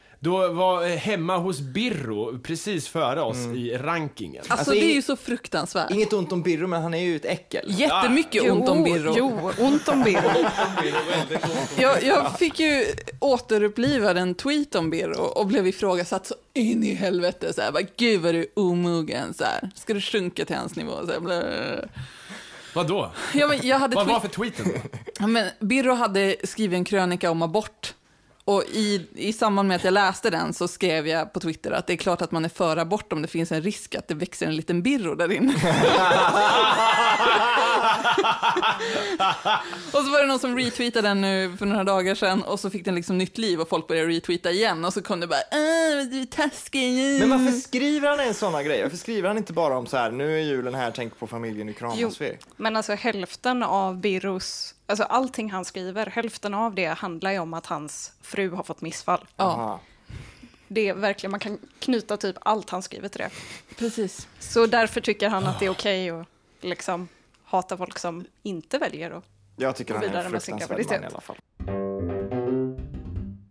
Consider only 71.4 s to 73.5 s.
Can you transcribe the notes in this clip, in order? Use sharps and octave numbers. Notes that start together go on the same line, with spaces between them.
F2
G2
F2
G2
G#2
B2
C3
D3
D#3
F2
G2